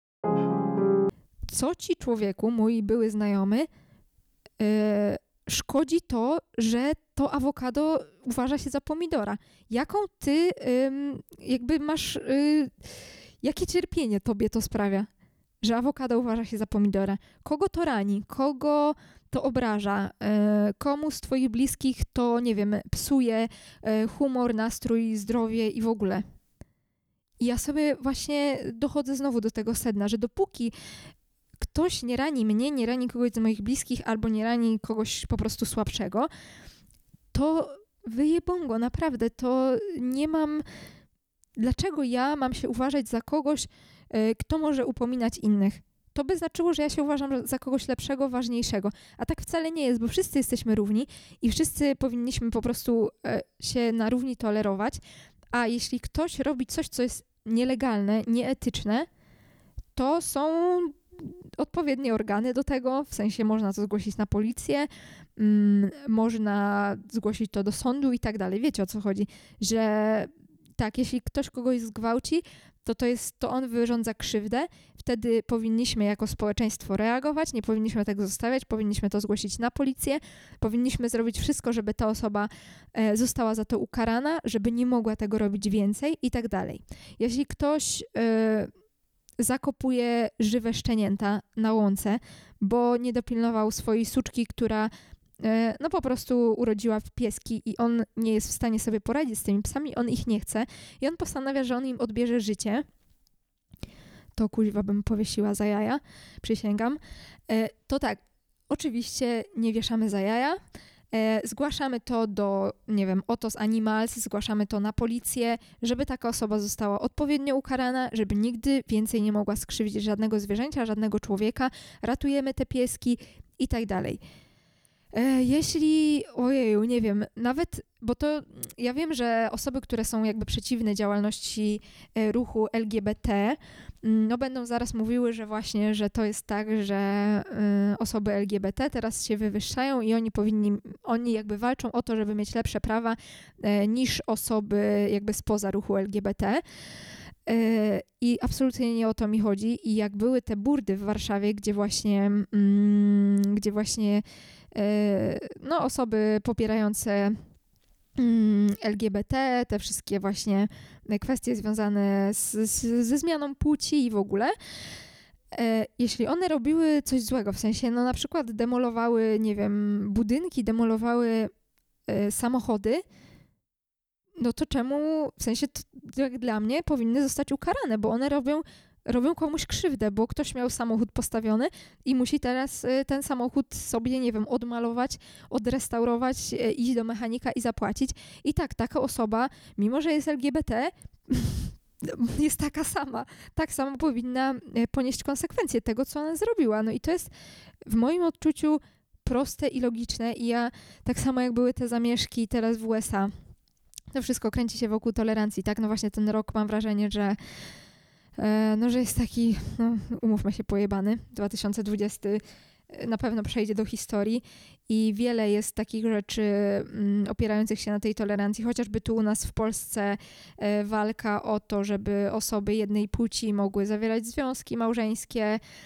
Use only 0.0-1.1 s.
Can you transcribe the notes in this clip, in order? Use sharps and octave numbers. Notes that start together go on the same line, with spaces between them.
C#3 F3 G#3 G#4
G3 G4
G3 G4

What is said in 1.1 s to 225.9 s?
co ci człowieku, mój były znajomy, yy, szkodzi to, że to awokado uważa się za pomidora. Jaką ty yy, jakby masz, yy, jakie cierpienie tobie to sprawia, że awokado uważa się za pomidora? Kogo to rani? Kogo to obraża, e, komu z Twoich bliskich to, nie wiem, psuje e, humor, nastrój, zdrowie i w ogóle. I ja sobie właśnie dochodzę znowu do tego sedna, że dopóki ktoś nie rani mnie, nie rani kogoś z moich bliskich albo nie rani kogoś po prostu słabszego, to wyjebągo, naprawdę, to nie mam... Dlaczego ja mam się uważać za kogoś, e, kto może upominać innych? To by znaczyło, że ja się uważam za kogoś lepszego, ważniejszego. A tak wcale nie jest, bo wszyscy jesteśmy równi i wszyscy powinniśmy po prostu e, się na równi tolerować. A jeśli ktoś robi coś, co jest nielegalne, nieetyczne, to są odpowiednie organy do tego, w sensie można to zgłosić na policję, mm, można zgłosić to do sądu i tak dalej. Wiecie o co chodzi, że tak, jeśli ktoś kogoś zgwałci, to to jest, to on wyrządza krzywdę, wtedy powinniśmy jako społeczeństwo reagować, nie powinniśmy tego zostawiać, powinniśmy to zgłosić na policję, powinniśmy zrobić wszystko, żeby ta osoba e, została za to ukarana, żeby nie mogła tego robić więcej i tak dalej. Jeśli ktoś e, zakopuje żywe szczenięta na łące, bo nie dopilnował swojej suczki, która no po prostu urodziła pieski i on nie jest w stanie sobie poradzić z tymi psami, on ich nie chce i on postanawia, że on im odbierze życie. To kuźwa bym powiesiła za jaja, przysięgam. E, to tak, oczywiście nie wieszamy za jaja, E, zgłaszamy to do, nie wiem, Otos Animals, zgłaszamy to na policję, żeby taka osoba została odpowiednio ukarana, żeby nigdy więcej nie mogła skrzywdzić żadnego zwierzęcia, żadnego człowieka. Ratujemy te pieski i tak dalej. E, jeśli, ojeju, nie wiem, nawet, bo to ja wiem, że osoby, które są jakby przeciwne działalności e, ruchu LGBT, mm, no będą zaraz mówiły, że właśnie, że to jest tak, że y, osoby LGBT teraz się wywyższają i oni powinni, oni jakby walczą o to, żeby mieć lepsze prawa e, niż osoby jakby spoza ruchu LGBT. I absolutnie nie o to mi chodzi. I jak były te burdy w Warszawie, gdzie właśnie, mm, gdzie właśnie E, no, osoby popierające mm, LGBT, te wszystkie właśnie kwestie związane z, z, ze zmianą płci i w ogóle. E, jeśli one robiły coś złego, w sensie, no na przykład demolowały, nie wiem, budynki, demolowały e, samochody, no to czemu, w sensie, to, jak dla mnie, powinny zostać ukarane, bo one robią robią komuś krzywdę, bo ktoś miał samochód postawiony i musi teraz y, ten samochód sobie, nie wiem, odmalować, odrestaurować, y, iść do mechanika i zapłacić. I tak, taka osoba, mimo że jest LGBT, jest taka sama. Tak samo powinna y, ponieść konsekwencje tego, co ona zrobiła. No i to jest w moim odczuciu proste i logiczne. I ja, tak samo jak były te zamieszki teraz w USA, to wszystko kręci się wokół tolerancji, tak? No właśnie ten rok mam wrażenie, że no, że jest taki, no, umówmy się, pojebany. 2020 e, na pewno przejdzie do historii i wiele jest takich rzeczy mm, opierających się na tej tolerancji, chociażby tu u nas w Polsce e, walka o to, żeby osoby jednej płci mogły zawierać związki małżeńskie